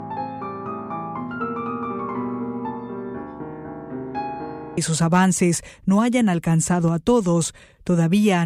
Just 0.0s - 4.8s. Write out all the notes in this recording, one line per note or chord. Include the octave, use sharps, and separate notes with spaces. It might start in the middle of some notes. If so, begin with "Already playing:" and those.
Already playing: A2 E3 G3 C4
A5
C4 G#5
G3 D6
A2 D#6
E3 D6
B2 C6
F6
A#3 E6
D6
B2 D#6
D6
G3
C#6
C6
B2 B5
A#3
B2 A5
G3
D2
D#3
D2
C3
D2 G#5
D#3